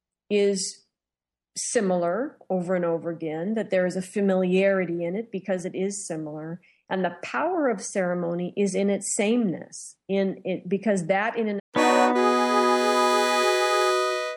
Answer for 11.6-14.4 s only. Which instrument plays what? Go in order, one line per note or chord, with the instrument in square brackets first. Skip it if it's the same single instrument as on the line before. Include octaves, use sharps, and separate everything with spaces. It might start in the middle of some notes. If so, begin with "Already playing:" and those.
[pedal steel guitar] B3 [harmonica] D4 B4 [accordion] D#4 F#4 [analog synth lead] C#5
[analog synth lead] F#4 [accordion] G#4 [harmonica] B4 D#5